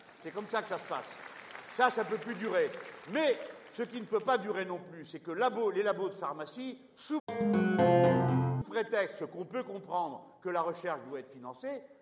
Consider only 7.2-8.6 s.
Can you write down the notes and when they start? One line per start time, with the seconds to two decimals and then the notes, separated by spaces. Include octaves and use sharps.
7.28 A#3
7.40 G#3
7.53 F#3
7.79 C3 F3
8.03 F#2
8.16 C3
8.28 F2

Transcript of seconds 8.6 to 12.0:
prétexte qu'on peut comprendre que la recherche doit être financée,